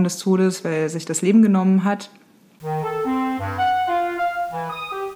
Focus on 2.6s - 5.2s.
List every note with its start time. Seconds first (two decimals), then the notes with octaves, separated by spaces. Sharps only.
2.62 D#3
2.83 A4
3.05 C4
3.39 G2
3.58 F#5
3.88 F4
4.18 F5
4.51 E3
4.70 D#6
4.92 G4